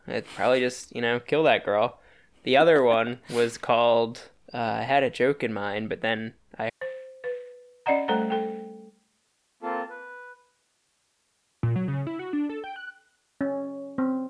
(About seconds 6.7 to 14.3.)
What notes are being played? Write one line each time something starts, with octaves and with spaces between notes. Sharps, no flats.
C5
B4
C#4 D5 D#5 F#5 A#5
G3 A3 A4 C5 F#5 A#5
A4 G5
A#3 C4 F4 A4 A5
B4
A#2
F#3
C#3
E4
F#4
D4
A4
G5
F#6
C#4
C4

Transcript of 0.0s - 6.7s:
It probably just, you know, kill that girl. The other one was called uh, I had a joke in mind, but then I